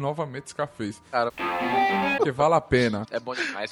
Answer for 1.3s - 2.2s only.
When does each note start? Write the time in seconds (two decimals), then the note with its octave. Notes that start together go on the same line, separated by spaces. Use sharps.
1.39 F2
1.61 B2
1.73 G4
1.89 G2
2.02 C#4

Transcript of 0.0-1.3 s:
novamente Scarface. Caramba.